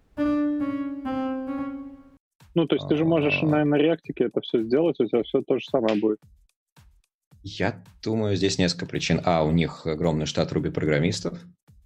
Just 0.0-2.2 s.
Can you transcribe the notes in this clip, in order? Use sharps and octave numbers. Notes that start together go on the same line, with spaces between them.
D4
C#4
C4
C#4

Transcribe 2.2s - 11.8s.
Ну, то есть ты же можешь на, на реактике это все сделать, у тебя все то же самое будет. Я думаю, здесь несколько причин. А, у них огромный штат Ruby-программистов.